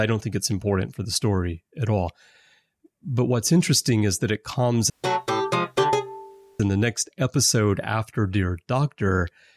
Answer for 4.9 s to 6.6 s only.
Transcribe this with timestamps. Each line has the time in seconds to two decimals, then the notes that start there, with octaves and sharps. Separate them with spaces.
5.04 F#3 A3 F#4
5.28 A2 G4
5.52 F3 G#3
5.77 D3 G4
5.93 G#4